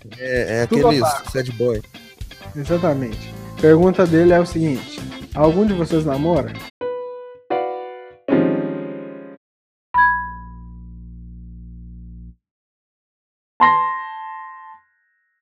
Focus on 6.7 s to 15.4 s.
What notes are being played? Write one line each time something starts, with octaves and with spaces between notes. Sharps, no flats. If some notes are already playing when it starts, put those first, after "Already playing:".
B4
F#4 B4 D5 F5 F#5
D#3 F3 G3 G#3 C4 C#4
A#1 B5 G#6
A5 C6 A#6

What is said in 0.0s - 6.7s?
É, é aqueles sad boy. Exatamente. Pergunta dele é o seguinte: Algum de vocês namora?